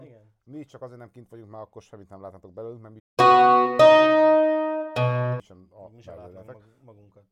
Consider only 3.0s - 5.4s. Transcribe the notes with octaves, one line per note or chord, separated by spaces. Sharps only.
B3 F#4
D#4
B2